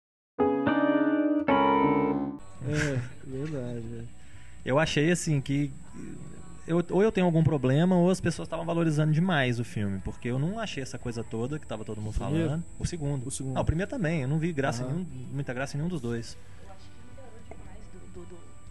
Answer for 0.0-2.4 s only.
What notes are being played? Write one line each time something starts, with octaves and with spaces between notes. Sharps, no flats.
C#3 B3 G#4
D4 D#4 D5
C#2 C#4 A4 A#4 B5
D3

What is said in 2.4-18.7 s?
É, verdade. é. Eu achei assim que. Eu, ou eu tenho algum problema, ou as pessoas estavam valorizando demais o filme, porque eu não achei essa coisa toda que tava todo mundo primeiro? falando. O segundo. O segundo. Ah, o primeiro também, eu não vi graça Aham. nenhum, muita graça em nenhum dos dois. Eu acho que melhorou demais do, do, do-